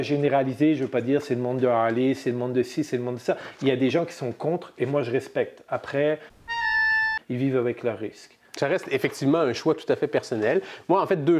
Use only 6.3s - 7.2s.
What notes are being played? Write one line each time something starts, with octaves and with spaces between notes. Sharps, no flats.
A#5
A5